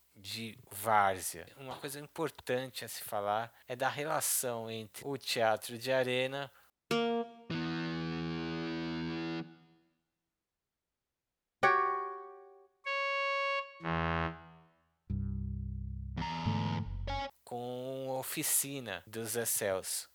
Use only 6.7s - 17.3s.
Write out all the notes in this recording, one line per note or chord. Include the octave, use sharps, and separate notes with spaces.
A#3
E3 B3
F#4 G4 C#5 F#5
C#5
E2
C2 G2
E2 A#5
G#2 D3 A3
F#1
C#5 G#5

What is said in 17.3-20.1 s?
com a oficina dos Celso.